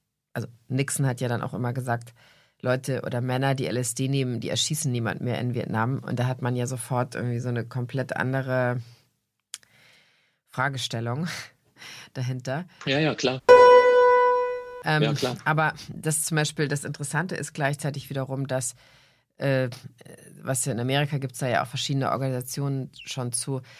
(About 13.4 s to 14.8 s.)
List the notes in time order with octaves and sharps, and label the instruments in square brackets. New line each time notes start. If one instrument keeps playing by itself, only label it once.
[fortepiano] B4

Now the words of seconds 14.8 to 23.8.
Ähm, ja, klar. Aber das zum Beispiel, das Interessante ist gleichzeitig wiederum, dass äh, was in Amerika gibt es da ja auch verschiedene Organisationen schon zu,